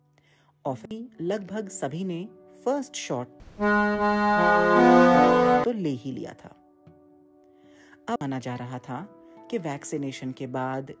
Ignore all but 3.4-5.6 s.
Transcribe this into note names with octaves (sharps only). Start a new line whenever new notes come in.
G#3
G#3
F3
B3
D3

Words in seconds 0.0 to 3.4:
ऑफ़िस लगभग सभी ने फ़र्स्ट शॉट